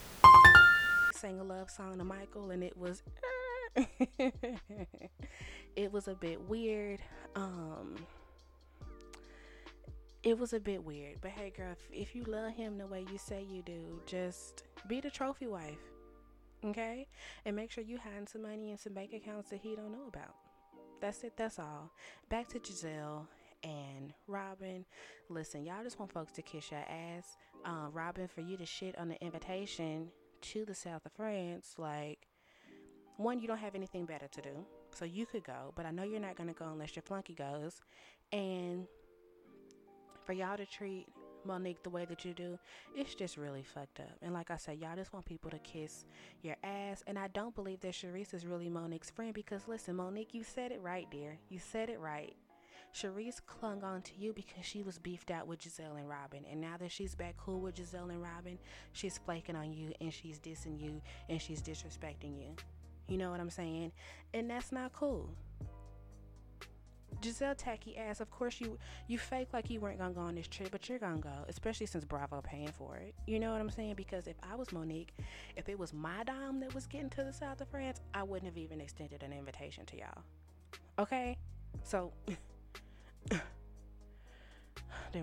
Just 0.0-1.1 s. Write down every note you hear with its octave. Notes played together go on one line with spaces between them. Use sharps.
C6
C6
A6
F6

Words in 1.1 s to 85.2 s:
sang a love song to michael and it was it was a bit weird. Um it was a bit weird. But hey, girl, if, if, you love him the way you say you do, just be the trophy wife, okay? And make sure you hide some money in some bank accounts that he don't know about. That's it. That's all. Back to Gizelle and Robyn. Listen, y'all just want folks to kiss your ass. Uh, Robyn, for you to shit on the invitation to the south of France, like, one, you don't have anything better to do. So you could go, but I know you're not going to go unless your flunky goes. And for y'all to treat Monique the way that you do, it's just really fucked up. And like I said, y'all just want people to kiss your ass. And I don't believe that Charrisse is really Monique's friend because listen, Monique, you said it right, dear. You said it right. Charrisse clung on to you because she was beefed out with Gizelle and Robyn. And now that she's back cool with Gizelle and Robyn, she's flaking on you and she's dissing you and she's disrespecting you. You know what I'm saying? And that's not cool. Gizelle tacky ass. Of course you you fake like you weren't gonna go on this trip, but you're gonna go, especially since Bravo paying for it. You know what I'm saying? Because if I was Monique, if it was my dime that was getting to the south of France, I wouldn't have even extended an invitation to y'all. Okay, so they